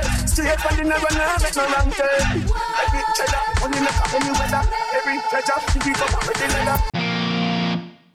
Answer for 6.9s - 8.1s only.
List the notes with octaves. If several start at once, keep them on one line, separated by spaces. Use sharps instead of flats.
F2 A#3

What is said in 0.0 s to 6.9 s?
Straight for the never now, make no wrong turn. Every cheddar, money make up any weather. Every treasure, you keep up with the leather.